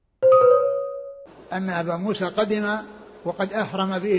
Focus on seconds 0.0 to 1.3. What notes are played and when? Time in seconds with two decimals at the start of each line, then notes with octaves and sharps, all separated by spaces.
0.23 C5
0.32 D#6
0.41 B4
0.51 C#5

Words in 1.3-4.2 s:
أن أبا موسى قدم وقد أحرم